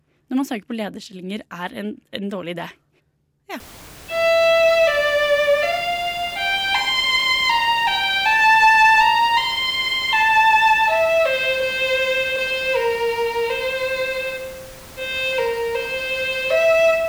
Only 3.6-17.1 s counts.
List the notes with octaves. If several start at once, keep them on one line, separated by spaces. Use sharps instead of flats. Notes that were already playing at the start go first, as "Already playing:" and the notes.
E5
D5
F5
G5
C6
A#5
G5
A5
A#5
C6
A5
E5
C5
C5
C5
A#4
C5
C5
A#4
C5
E5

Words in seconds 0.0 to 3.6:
når man søker på lederstillinger, er en, en dårlig idé. Ja.